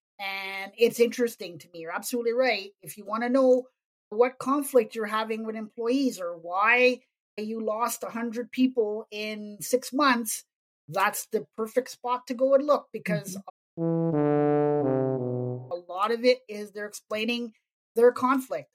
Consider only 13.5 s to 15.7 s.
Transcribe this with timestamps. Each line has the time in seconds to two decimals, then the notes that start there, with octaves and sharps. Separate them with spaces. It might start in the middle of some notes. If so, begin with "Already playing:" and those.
13.78 E3
14.13 D3
14.82 C3
15.17 B2